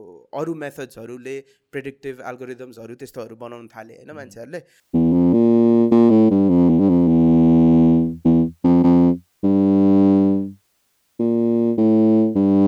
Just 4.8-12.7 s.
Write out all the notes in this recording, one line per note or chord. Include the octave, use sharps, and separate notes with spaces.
E2
F2
A#2
A#2
A2
G2
F2
E2
G2
F2
E2
E2
F2
F2
G2
A#2
A2
G2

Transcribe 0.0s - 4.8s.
अरू मेथड्सहरूले प्रेडिक्टिभ एल्गोरिदम्सहरू त्यस्तोहरू बनाउनु थाले होइन मान्छेहरूले।